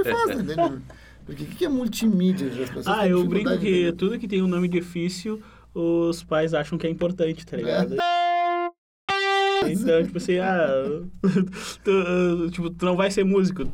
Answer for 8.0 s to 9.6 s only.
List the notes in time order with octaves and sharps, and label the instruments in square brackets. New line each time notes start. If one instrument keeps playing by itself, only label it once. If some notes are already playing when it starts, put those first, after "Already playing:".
Already playing: [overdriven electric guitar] F4
G4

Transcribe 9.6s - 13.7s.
É. Então, tipo assim, ah, tu, tipo, tu não vai ser músico.